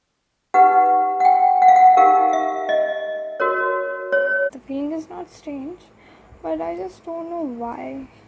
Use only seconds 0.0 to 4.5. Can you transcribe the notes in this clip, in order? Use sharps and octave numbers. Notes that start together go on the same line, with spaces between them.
D#4 G4 B4 F#5
F#5
G5
F#5
F5
F#5
D#4 G4 A#4 F5
E5
D#5
F#4 A#4 C#5
C#5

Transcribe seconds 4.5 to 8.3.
The feeling is not strange, but I just don't know why.